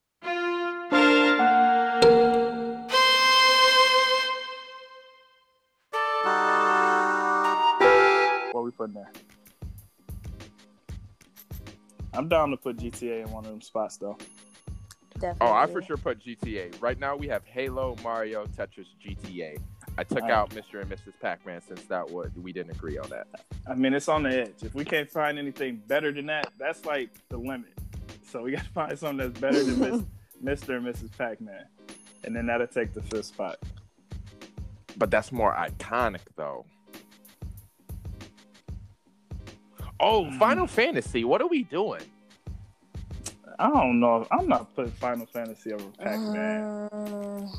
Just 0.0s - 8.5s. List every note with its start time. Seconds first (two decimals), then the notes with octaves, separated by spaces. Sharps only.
0.24 F4
0.92 D4 A#4 C5 F5 A5 C6
1.39 A#3 F#5 F#6
2.02 A#4
2.90 C5 C6
5.93 A4 D5
6.25 G3 D#4 F#4
7.44 A#5
7.81 F4 G4 A4 B4 F5 G#5